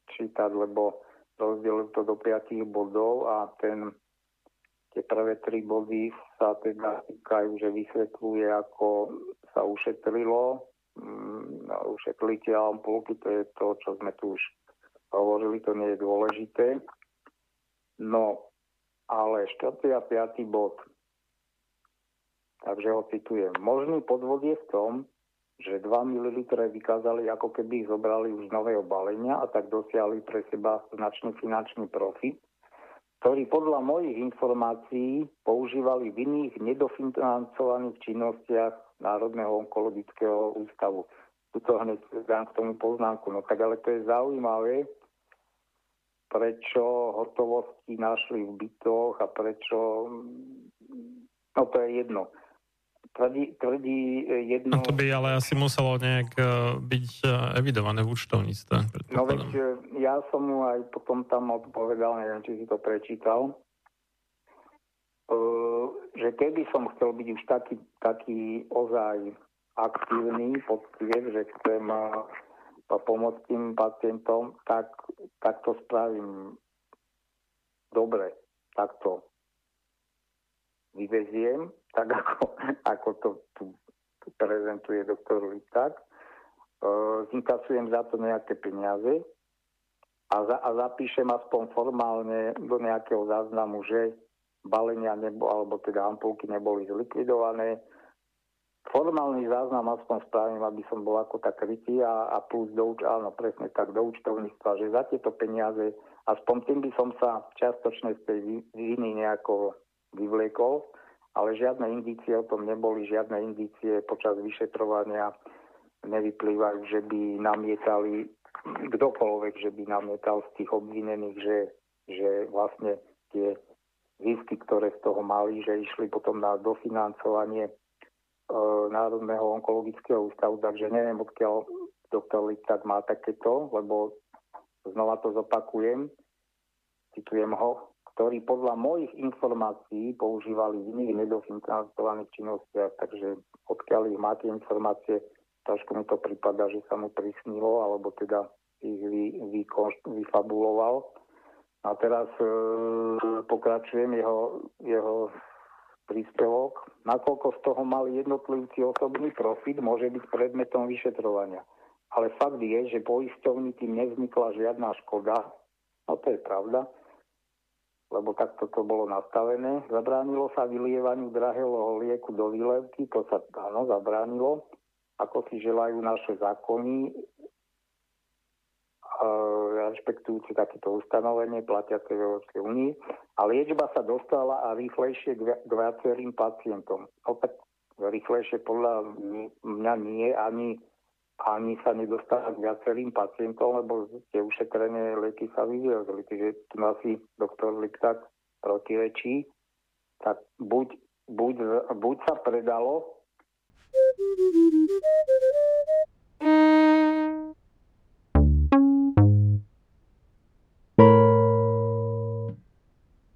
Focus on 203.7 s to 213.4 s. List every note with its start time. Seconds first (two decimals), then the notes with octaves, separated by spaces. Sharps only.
203.95 C5
204.18 G4
204.37 F#4
204.53 E4
204.71 D#4
204.88 G4
205.03 D#5
205.28 C5
205.40 C5
205.52 D5
205.87 D#5
206.42 D#4
208.35 D2
208.72 C#4
209.17 G#2
210.98 A2 A#4 C#5 B5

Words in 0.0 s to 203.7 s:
čítať, lebo rozdelil to do piatich bodov a ten Tie prvé tri body sa teda týkajú, že vysvetľuje, ako sa ušetrilo, mm, ušetrili tie ampulky, to je to, čo sme tu už hovorili, to nie je dôležité. No, ale štvrtý a piatý bod. Takže ho citujem. Možný podvod je v tom, že 2 ml vykázali, ako keby ich zobrali už z nového balenia a tak dosiahli pre seba značný finančný profit, ktorý podľa mojich informácií používali v iných nedofinancovaných činnostiach Národného onkologického ústavu. Tuto hneď dám k tomu poznámku. No tak ale to je zaujímavé, prečo hotovosti našli v bytoch a prečo... No to je jedno tvrdí, tvrdí e, jedno... No to by ale asi muselo nejak e, byť e, evidované v účtovníctve. No veď ja som mu aj potom tam odpovedal, neviem, či si to prečítal, že keby som chcel byť už taký, taký ozaj aktívny, poctivý, že chcem pomôcť tým pacientom, tak, tak to spravím dobre, takto vyveziem, tak ako, ako to tu, tu prezentuje doktor Liták. E, zinkasujem za to nejaké peniaze a, za, a zapíšem aspoň formálne do nejakého záznamu, že balenia nebo, alebo teda ampulky neboli zlikvidované. Formálny záznam aspoň spravím, aby som bol ako tak krytý a, a plus do, áno, presne tak, do účtovníctva, že za tieto peniaze, aspoň tým by som sa čiastočne z tej viny nejako vyvliekol, ale žiadne indície o tom neboli, žiadne indície počas vyšetrovania nevyplývajú, že by namietali kdokoľvek, že by namietal z tých obvinených, že, že vlastne tie zisky, ktoré z toho mali, že išli potom na dofinancovanie e, Národného onkologického ústavu, takže neviem, odkiaľ doktor Liptak má takéto, lebo znova to zopakujem, citujem ho, ktorí podľa mojich informácií používali v iných nedofinancovaných činnostiach, takže odkiaľ ich máte informácie, trošku mi to prípada, že sa mu prisnilo, alebo teda ich vy, vy, vyfabuloval. A teraz e, pokračujem jeho, jeho príspevok. Nakoľko z toho mali jednotlivci osobný profit, môže byť predmetom vyšetrovania. Ale fakt je, že poisťovni tým nevznikla žiadna škoda, no to je pravda, lebo takto to bolo nastavené. Zabránilo sa vylievaniu drahého lieku do výlevky, to sa áno, zabránilo, ako si želajú naše zákony, rešpektujúce takéto ustanovenie platiace v Európskej únii. A liečba sa dostala a rýchlejšie k viacerým pacientom. Opäť rýchlejšie podľa mňa nie ani ani sa nedostala k viacerým pacientom, lebo tie ušetrené lieky sa vyviezli. Čiže tu asi doktor Liptak protirečí. Tak buď, buď, buď sa predalo